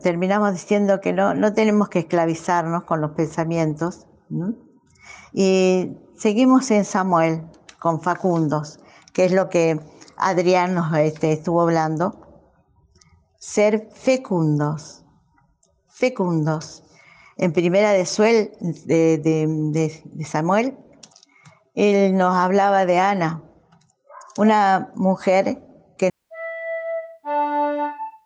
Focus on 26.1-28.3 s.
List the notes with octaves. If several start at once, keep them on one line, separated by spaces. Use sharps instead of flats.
E5
D4 A5